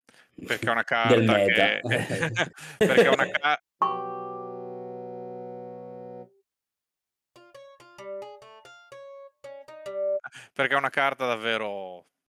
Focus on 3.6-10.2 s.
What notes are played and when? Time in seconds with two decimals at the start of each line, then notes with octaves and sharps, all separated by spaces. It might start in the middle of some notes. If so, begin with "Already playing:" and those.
3.82 B2 F#3 G4 C#6
7.36 F4
7.55 C#5
7.80 F4
7.98 G3
8.22 G#4
8.42 A3
8.65 F5
8.92 C#5
9.44 C#4
9.68 D#4
9.86 G3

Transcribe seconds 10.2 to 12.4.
perché è una carta davvero